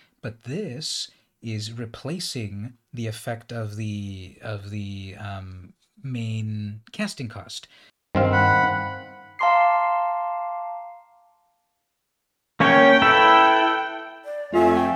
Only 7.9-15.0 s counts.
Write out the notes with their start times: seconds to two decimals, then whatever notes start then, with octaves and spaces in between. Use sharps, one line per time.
8.15 G2 D#3 C4 F5
8.32 F#5 B5
9.39 F5 A5 A#5 C6 D6 C7
12.60 A#3 C#4 C#5 G5
13.02 E4 A4 B4
14.25 D5
14.54 F2 A3 F4 G#5
14.77 G5